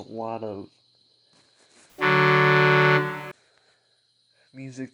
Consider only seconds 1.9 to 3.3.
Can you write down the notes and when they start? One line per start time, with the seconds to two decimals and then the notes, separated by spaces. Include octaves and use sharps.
2.00 D3 F#3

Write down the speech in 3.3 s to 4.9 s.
music